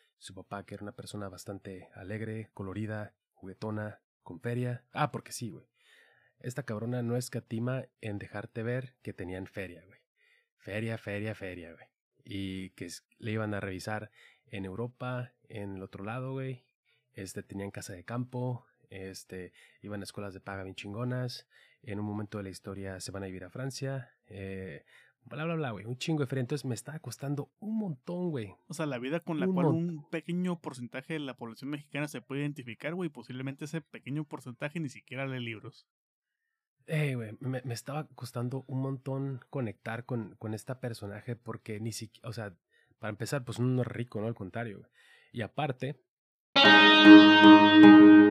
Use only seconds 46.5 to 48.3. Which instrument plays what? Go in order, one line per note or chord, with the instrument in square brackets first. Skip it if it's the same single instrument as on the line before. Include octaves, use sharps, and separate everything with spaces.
[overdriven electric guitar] C#4
[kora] G#3 [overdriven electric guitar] D#4
[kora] G#2
G#2
G#3